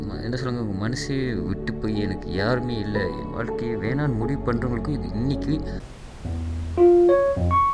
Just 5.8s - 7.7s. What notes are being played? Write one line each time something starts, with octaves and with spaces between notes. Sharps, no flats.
E2
F4
C#5
F2
C#6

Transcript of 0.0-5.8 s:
என்ன சொல்லுவாங்க உங்கள் மனசே விட்டு போய் எனக்கு யாருமே இல்லை என் வாழ்க்கையை வேணான்னு முடிவு பண்ணுறவங்களுக்கும் இது இன்றைக்கி